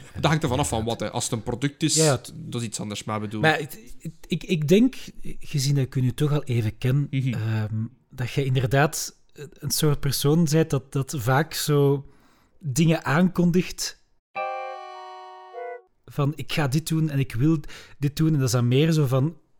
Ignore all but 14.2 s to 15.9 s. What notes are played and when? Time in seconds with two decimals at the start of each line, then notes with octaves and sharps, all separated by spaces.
14.36 F#4 C5 D#5 G5 D6 E7
14.93 A#5
15.52 A#4 B4 F5